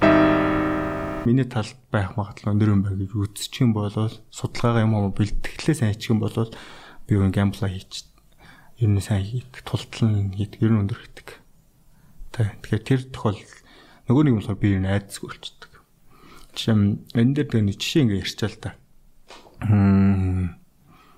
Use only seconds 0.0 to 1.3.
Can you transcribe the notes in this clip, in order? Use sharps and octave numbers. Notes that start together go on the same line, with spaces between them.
G#1 G3 D#4 E5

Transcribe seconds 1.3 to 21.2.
миний талд байх магадлал өндөр юм байна гэж үзчих юм бол судалгаагаа юм уу бэлтгэлээ сайн хийчих юм бол би өөр гэмбла хийчих. Ер нь сайн хийх, тултлан хийх, ер нь өндөр хийх. Тэгэхээр тэр тохиол нөгөө нэг юм болохоор би ер нь айдсгүй болчихдог. Жишээ нь энэ дээр нэг жишээ ингэ ярьчаа л та. Хм